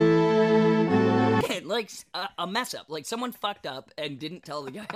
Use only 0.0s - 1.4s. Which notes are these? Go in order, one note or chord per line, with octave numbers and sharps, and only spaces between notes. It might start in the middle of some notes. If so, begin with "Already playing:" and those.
Already playing: E3 A3 E4 A4
A2 G3 C4 F#4 A4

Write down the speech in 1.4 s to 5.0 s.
Man, like a, a mess up. Like someone fucked up and didn't tell the guy.